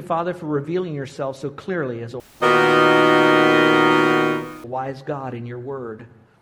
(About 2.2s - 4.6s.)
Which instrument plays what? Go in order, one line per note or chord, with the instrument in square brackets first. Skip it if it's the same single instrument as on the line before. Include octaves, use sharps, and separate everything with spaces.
[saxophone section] A#2 D#3 B3 D#4 F#4 A#4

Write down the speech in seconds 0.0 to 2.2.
Father, for revealing yourself so clearly as a